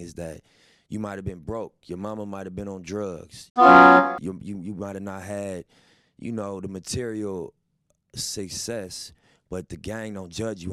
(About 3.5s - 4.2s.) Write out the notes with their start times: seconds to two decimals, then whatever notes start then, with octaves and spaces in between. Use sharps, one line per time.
3.57 B3
3.61 F4
3.64 C#4
3.68 F#3